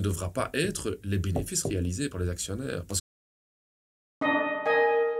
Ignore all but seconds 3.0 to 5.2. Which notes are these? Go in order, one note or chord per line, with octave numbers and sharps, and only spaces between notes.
D4 D#5
A#4 D#5 G#5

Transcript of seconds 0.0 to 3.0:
devra pas être les bénéfices réalisés par les actionnaires. Parce